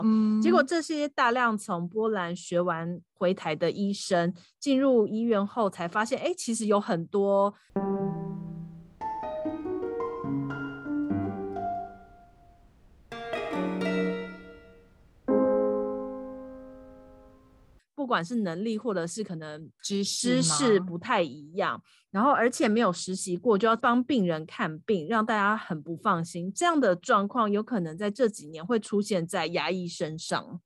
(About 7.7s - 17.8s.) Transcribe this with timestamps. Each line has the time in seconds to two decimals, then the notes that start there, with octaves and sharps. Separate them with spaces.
7.76 G3
8.00 E3
9.01 A5
9.23 D#5
9.45 D#4
9.65 F#4
9.82 A#4
10.00 C6
10.24 C#3
10.50 F6
10.85 D4
11.10 G2
11.24 G4
11.56 F5
13.12 A#3
13.33 G#4 D#5 E5
13.51 F#3 D4 E4
13.81 A#4 E5
15.28 G#3 C4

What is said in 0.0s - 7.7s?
嗯，结果这些大量从波兰学完回台的医生进入医院后，才发现，哎，其实有很多。